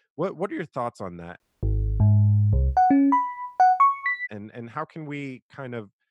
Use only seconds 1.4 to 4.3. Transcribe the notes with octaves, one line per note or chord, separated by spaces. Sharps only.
G#1
G#2
C2
F#5
C#4
B5
F#5
C#6
B6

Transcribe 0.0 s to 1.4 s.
What What are your thoughts on that?